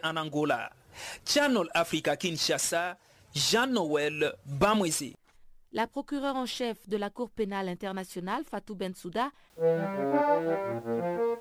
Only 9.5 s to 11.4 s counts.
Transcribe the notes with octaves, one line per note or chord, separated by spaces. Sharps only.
E3
G3
C#3
D4
E3
G3
A#2
A#2
F3
A#3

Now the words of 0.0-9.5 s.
en Angola. Channel Africa Kinshasa, Jean-Noël Bamwezi. La procureure en chef de la Cour pénale internationale, Fatou Bensouda,